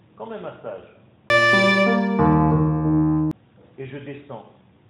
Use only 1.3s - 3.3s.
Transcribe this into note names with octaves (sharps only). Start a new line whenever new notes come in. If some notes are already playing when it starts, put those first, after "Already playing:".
Already playing: A#2 D5
G3
A#3
D#2
D#2
D#3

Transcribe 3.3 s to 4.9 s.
Et je descends.